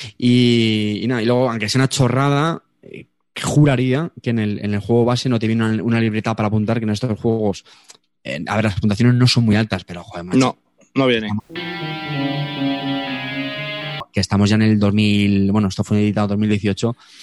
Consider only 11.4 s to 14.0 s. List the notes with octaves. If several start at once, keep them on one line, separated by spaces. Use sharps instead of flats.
E3
F3 G3
D#3
D3
C#3
D3
D3
C#3
C#3
C3 G#3
C#3
D3
D3 G3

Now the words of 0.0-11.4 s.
Y, y nada, y luego, aunque sea una chorrada, eh, juraría que en el, en el juego base no te viene una, una, libreta para apuntar que en estos juegos. Eh, a ver, las puntuaciones no son muy altas, pero joder, macho, No, no viene.